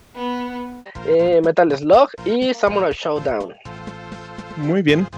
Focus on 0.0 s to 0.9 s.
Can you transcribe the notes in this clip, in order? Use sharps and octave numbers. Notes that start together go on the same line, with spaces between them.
B3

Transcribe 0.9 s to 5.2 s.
eh, Metal Slug y Samurai Showdown. Muy bien.